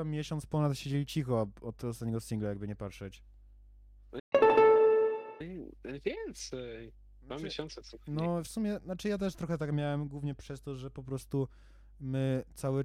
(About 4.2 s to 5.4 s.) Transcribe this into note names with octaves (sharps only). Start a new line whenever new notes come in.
C#5
A4
A5
A4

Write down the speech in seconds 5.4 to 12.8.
i więcej, dwa Znaczy, miesiące co. No w sumie, znaczy ja też trochę tak miałem, głównie przez to, że po prostu my cały